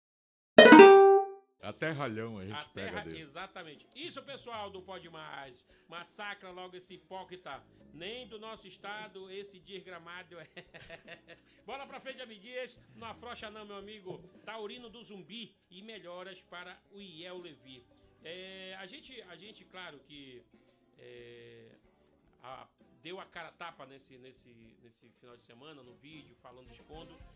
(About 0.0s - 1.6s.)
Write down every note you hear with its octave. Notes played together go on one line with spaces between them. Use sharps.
D#5
B4
D#4
G4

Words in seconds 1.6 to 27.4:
Até ralhão a gente A pega terra, dele. exatamente. Isso, pessoal do Pode Mais. Massacra logo esse hipócrita. Nem do nosso estado esse desgramado é. Bola pra frente, Abdias. Não afrouxa não, meu amigo. Taurino do Zumbi e melhoras para o Iel Levi. É, a gente, a gente, claro que é, a- deu a cara tapa nesse, nesse, nesse final de semana, no vídeo, falando, expondo.